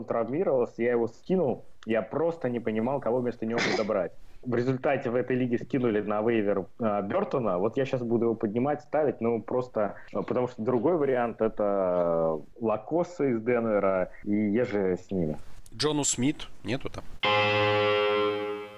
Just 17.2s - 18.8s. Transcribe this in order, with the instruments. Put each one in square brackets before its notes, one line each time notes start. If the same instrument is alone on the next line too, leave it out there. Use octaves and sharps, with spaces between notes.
[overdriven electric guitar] G#4 C5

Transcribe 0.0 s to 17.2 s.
травмировался, я его скинул, Я просто не понимал, кого вместо него подобрать. В результате в этой лиге скинули на вейвер э, Бертона. Вот я сейчас буду его поднимать, ставить, ну просто э, потому что другой вариант это Лакоса из Денвера и Ежи с ними. Джону Смит нету там?